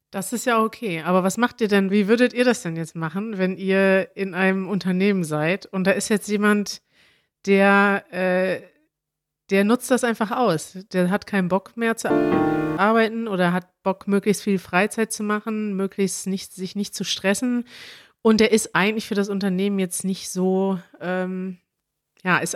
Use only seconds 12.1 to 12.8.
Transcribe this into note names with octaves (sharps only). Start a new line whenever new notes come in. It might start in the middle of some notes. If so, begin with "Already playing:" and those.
Already playing: D#3 A3 D4 F4
D#3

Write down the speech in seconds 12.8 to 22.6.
arbeiten oder hat Bock, möglichst viel Freizeit zu machen, möglichst nicht, sich nicht zu stressen. Und der ist eigentlich für das Unternehmen jetzt nicht so, ähm, ja, ist